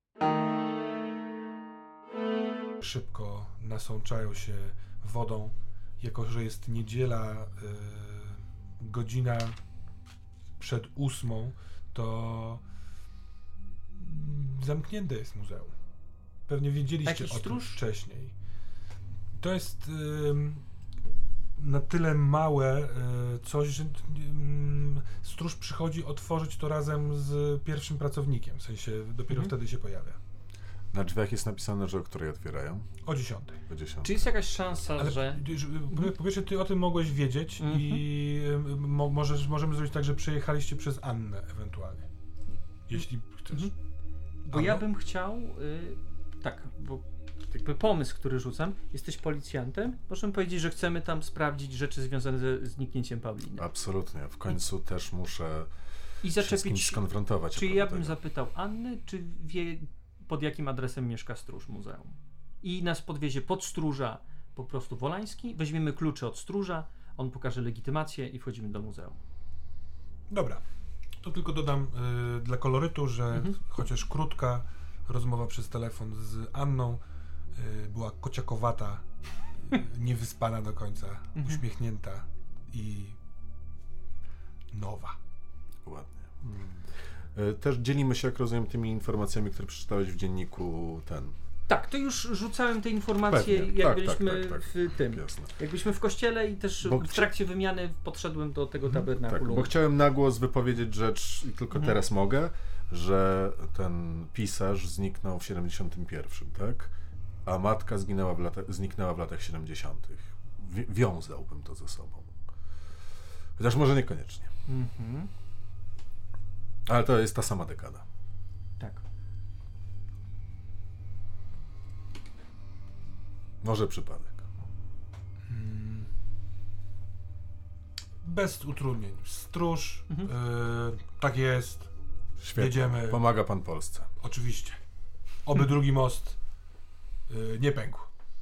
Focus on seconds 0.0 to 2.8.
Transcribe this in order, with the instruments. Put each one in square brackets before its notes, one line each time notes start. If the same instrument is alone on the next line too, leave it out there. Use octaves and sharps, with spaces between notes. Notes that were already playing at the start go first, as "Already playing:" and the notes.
[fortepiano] D#3 [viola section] A3
[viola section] A3 B3 A4